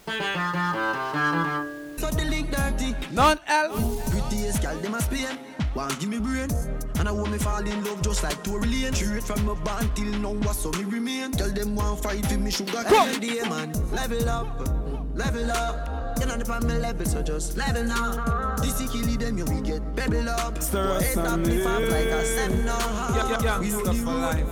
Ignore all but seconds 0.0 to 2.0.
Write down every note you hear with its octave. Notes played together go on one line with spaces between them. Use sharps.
A3
G3
F3
F3
A2
C3
D3
E3
D3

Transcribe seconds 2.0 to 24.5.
So the link dirty. None else. Prettiest gal, them a Spain. Want give me brain, and I want me fall in love just like Tory Lane. Straight from my band till now, what's so me remain. Tell them one fight with me sugar every day, man. Level up, level up. You're not on my level, so just level now. This is killing them, you we get pebble up. Stir us Head up, and lift up like a seminar. Yeah, yeah, yeah, We know stuff the for road, life.